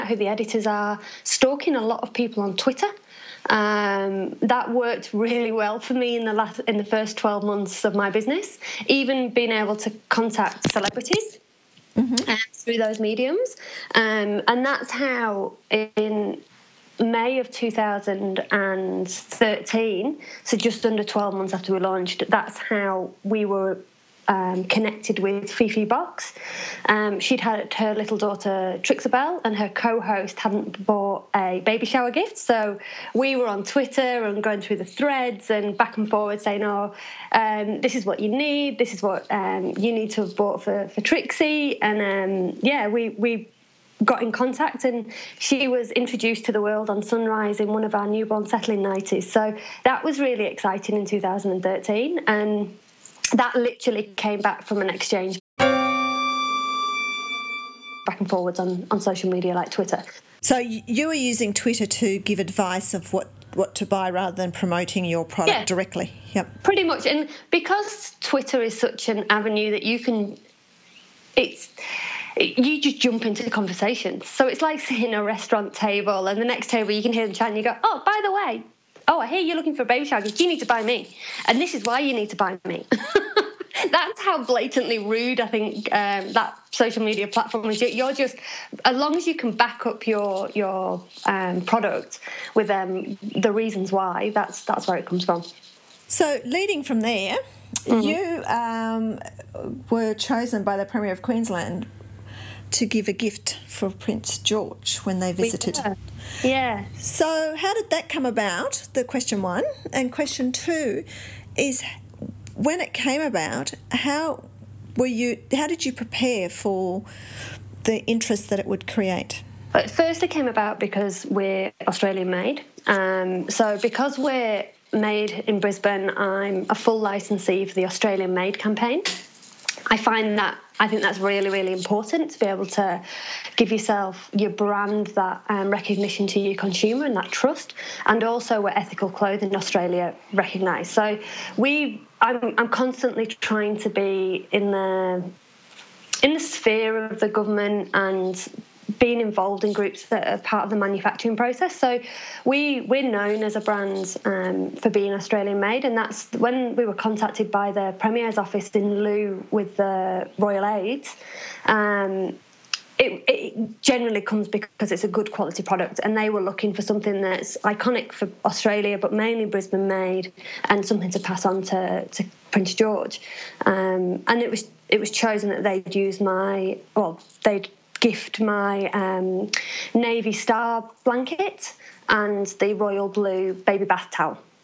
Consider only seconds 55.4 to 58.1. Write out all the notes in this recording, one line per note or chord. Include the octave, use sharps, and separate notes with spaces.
C4 C#5 F5 D6